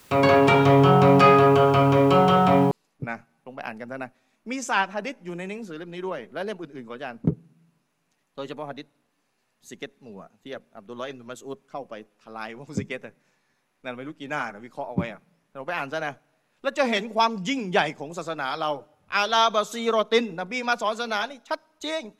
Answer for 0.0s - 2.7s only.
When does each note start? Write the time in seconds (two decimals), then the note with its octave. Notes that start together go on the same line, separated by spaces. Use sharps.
0.11 C#3
0.23 C#5
0.29 C#3
0.47 C#3 A#4
0.65 C#3
0.83 F#3
1.02 C#3
1.19 C#3 G#4
1.38 C#3
1.56 C#3
1.74 C#3
1.92 C#3
2.10 F#3
2.28 F#3
2.47 C#3